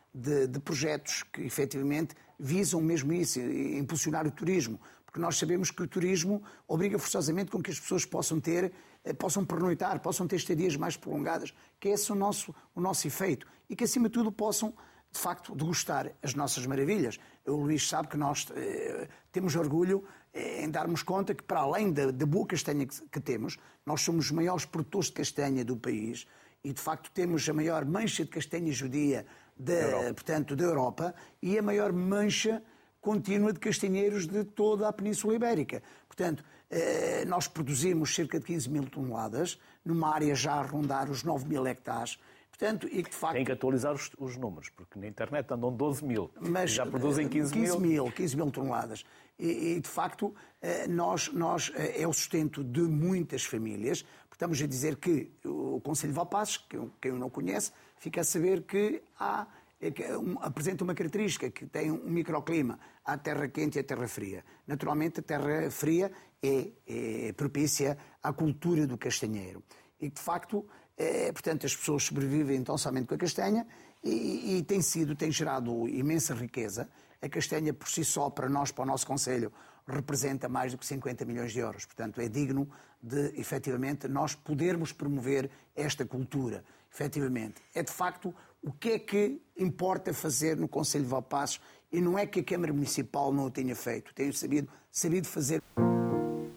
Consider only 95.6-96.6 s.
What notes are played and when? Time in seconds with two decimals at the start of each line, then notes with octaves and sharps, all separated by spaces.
95.77 A#2 F3 A#3
96.10 D#3 A#3 F4